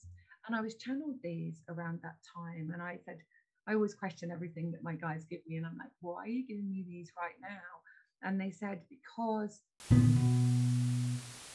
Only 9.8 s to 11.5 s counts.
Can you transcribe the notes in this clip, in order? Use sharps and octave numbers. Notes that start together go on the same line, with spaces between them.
A#2 D3 D#3 B3
B2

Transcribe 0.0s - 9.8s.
Mm-hmm. And I was channeled these around that time. And I said, I always question everything that my guys give me. And I'm like, why are you giving me these right now? And they said, because